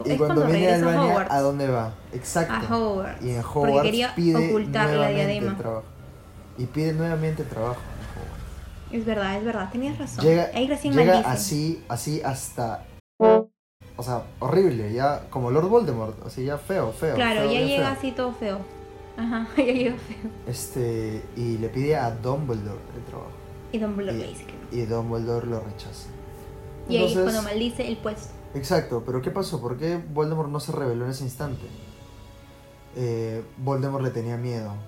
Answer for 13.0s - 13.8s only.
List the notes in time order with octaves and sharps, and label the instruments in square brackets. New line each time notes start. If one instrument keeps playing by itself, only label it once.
[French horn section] F#3 A3